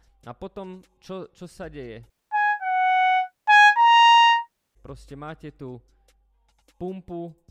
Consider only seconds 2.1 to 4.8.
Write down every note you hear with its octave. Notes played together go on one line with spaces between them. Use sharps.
G#5
F#5
G#5
A#5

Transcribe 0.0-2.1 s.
a potom čo, čo sa deje?